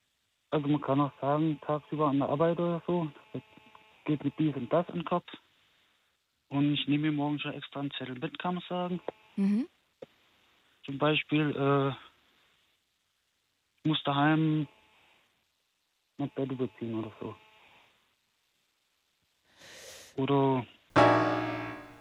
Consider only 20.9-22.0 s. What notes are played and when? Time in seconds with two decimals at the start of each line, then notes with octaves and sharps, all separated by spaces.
20.96 A#1 D#4 F#4 D5 E5 G#5